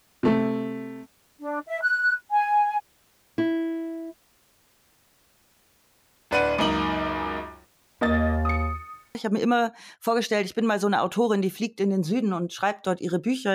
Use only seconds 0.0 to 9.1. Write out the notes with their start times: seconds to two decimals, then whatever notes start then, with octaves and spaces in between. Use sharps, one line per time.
0.23 C3 A3
1.40 D4
1.67 E5
1.83 F#6
2.30 G#5
3.38 E4
6.31 D1 D4 B4 D5 F#5 D#7
6.58 C#2 F#2 A#3 D#4 F#7
8.01 D#2 A#3 D#5 A6
8.45 D#6 C#7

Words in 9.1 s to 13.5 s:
Ich habe mir immer vorgestellt, ich bin mal so eine Autorin, die fliegt in den Süden und schreibt dort ihre Bücher.